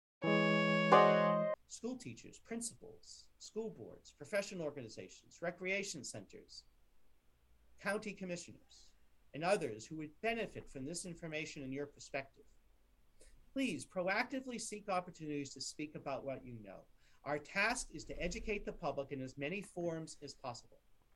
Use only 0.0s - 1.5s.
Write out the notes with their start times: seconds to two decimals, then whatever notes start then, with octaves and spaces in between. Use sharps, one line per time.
0.24 E3 G#3 C#5
0.92 F#4 G#4 C5 D5 D#5